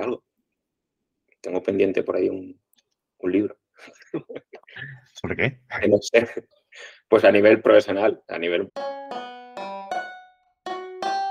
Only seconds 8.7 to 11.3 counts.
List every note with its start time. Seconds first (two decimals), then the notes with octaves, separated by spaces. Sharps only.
8.76 C#4
9.11 B3
9.57 G3
9.91 F#5
10.66 F#4
11.02 G4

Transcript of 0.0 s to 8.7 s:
algo. Tengo pendiente por ahí un, un libro. ¿Sobre qué? no sé, pues a nivel profesional, a nivel un